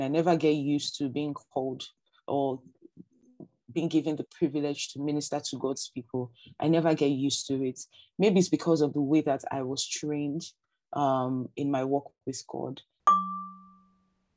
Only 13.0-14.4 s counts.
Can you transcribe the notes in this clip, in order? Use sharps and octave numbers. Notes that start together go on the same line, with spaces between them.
D6